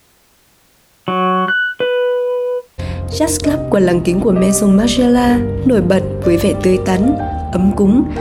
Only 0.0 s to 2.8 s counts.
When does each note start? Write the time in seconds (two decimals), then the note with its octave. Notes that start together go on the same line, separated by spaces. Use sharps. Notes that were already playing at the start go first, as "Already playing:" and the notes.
1.08 F#3
1.48 F#6
1.80 B4